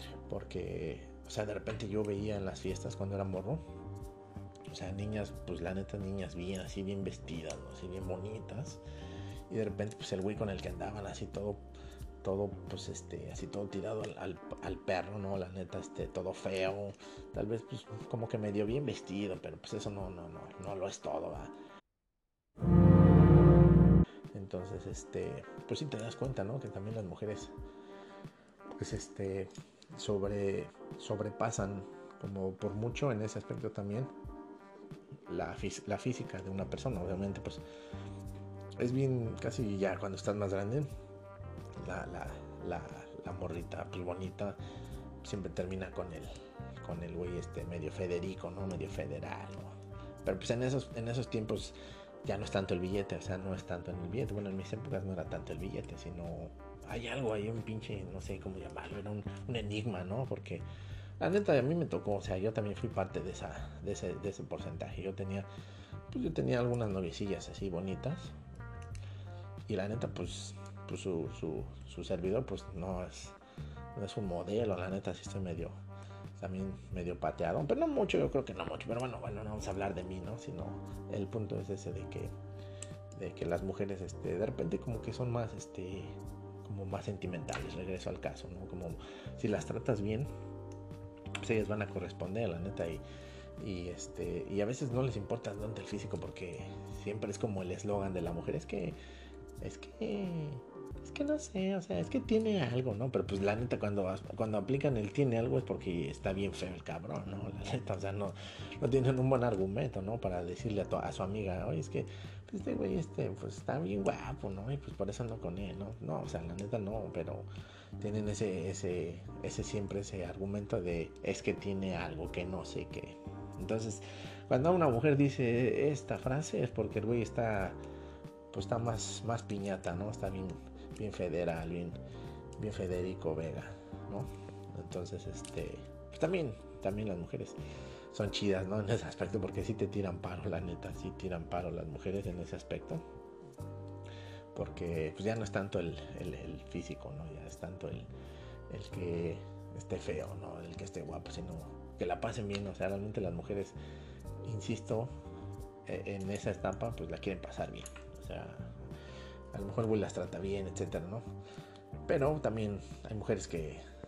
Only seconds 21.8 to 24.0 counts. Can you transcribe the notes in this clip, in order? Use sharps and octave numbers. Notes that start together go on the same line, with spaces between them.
C2 G2 A#2 D3 D#3 F3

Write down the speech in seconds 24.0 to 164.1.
Entonces, este, pues sí te das cuenta, ¿no? Que también las mujeres, pues este, sobre, sobrepasan como por mucho en ese aspecto también la, la física de una persona. Obviamente, pues es bien, casi ya cuando estás más grande, la, la, la, morrita, pues bonita, siempre termina con el, con el güey este medio Federico, ¿no? Medio federal, Pero pues en esos, en esos tiempos ya no es tanto el billete, o sea, no es tanto en el billete. Bueno, en mis épocas no era tanto el billete, sino hay algo ahí, un pinche, no sé cómo llamarlo, era un, enigma, ¿no? Porque la neta a mí me tocó, o sea, yo también fui parte de, esa, de, ese, de ese porcentaje. Yo tenía, pues yo tenía algunas noviecillas así bonitas. Y la neta, pues, pues su, su, su servidor, pues no es, no es un modelo, la neta, sí estoy medio también medio pateado, pero no mucho, yo creo que no mucho, pero bueno, bueno, no vamos a hablar de mí, ¿no? Sino el punto es ese de que, de que las mujeres, este, de repente como que son más, este, como más sentimentales, regreso al caso, ¿no? Como si las tratas bien, pues ellas van a corresponder, la neta, y, y este, y a veces no les importa tanto el físico porque siempre es como el eslogan de la mujer, es que, es que es que no sé, o sea, es que tiene algo, ¿no? Pero pues la neta, cuando, cuando aplican el tiene algo es porque está bien feo el cabrón, ¿no? La neta, o sea, no, no tienen un buen argumento, ¿no? Para decirle a, a su amiga, oye, es que pues, este güey, este, pues está bien guapo, ¿no? Y pues por eso ando con él, ¿no? No, o sea, la neta no, pero tienen ese, ese, ese siempre ese argumento de es que tiene algo que no sé qué. Entonces, cuando una mujer dice esta frase es porque el güey está pues está más, más piñata, ¿no? Está bien, bien federal, bien, bien Federico Vega, ¿no? Entonces, este, pues también, también las mujeres son chidas, ¿no? En ese aspecto, porque sí te tiran paro, la neta, sí tiran paro las mujeres en ese aspecto. Porque pues ya no es tanto el, físico, ¿no? Ya es tanto el, el que esté feo, ¿no? El que esté guapo, sino que la pasen bien, o sea, realmente las mujeres, insisto, e, en esa etapa, pues la quieren pasar bien. O sea, a lo mejor las trata bien, etcétera, ¿no? Pero también hay mujeres que